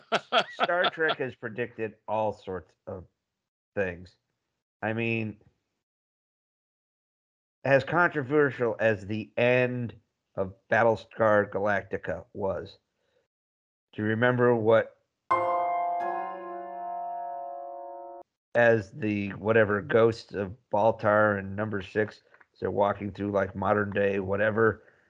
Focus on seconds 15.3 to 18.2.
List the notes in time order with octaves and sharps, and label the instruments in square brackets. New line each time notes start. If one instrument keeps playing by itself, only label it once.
[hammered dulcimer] E3 F3 [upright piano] C6
[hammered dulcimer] F#3 F4 G#5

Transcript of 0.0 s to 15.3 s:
Star Trek has predicted all sorts of things. I mean, as controversial as the end of Battlestar Galactica was, do you remember what,